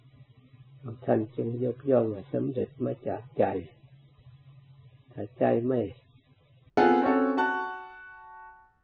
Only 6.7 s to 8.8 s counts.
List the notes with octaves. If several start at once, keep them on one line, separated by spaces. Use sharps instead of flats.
B3 C4 F4 G#4 A4 F#5
C4 C#4 F#4 A4
F#4 A5 F#6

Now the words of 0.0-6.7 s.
ท่านจึงยกย่องว่าสำเร็จมาจากใจถ้าใจไม่